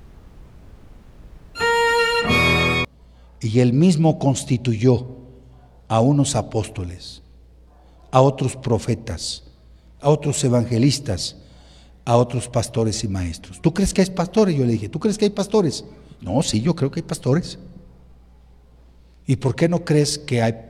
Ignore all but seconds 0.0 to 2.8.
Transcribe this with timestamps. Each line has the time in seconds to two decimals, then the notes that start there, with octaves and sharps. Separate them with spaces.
1.55 A#4 F6
2.24 E2 B2 C#6 D#6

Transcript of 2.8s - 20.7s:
Y él mismo constituyó a unos apóstoles, a otros profetas, a otros evangelistas, a otros pastores y maestros. ¿Tú crees que hay pastores? Yo le dije, ¿tú crees que hay pastores? No, sí, yo creo que hay pastores. ¿Y por qué no crees que hay